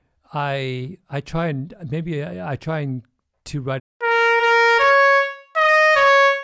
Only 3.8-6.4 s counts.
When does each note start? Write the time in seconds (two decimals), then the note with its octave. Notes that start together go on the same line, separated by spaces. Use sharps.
4.02 A#4
4.41 A#4
4.80 C#5
5.57 D#5
5.96 C#5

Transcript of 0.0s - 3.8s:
I, I try and maybe I, I try and to write